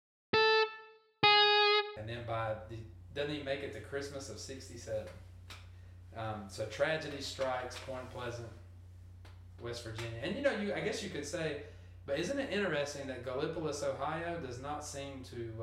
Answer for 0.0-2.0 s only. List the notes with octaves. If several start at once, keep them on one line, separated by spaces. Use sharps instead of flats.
A4
G#4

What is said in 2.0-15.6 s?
and then by the doesn't even make it to Christmas of '67. Um, so tragedy strikes Point Pleasant, West Virginia, and you know, you I guess you could say, but isn't it interesting that Gallipolis, Ohio, does not seem to?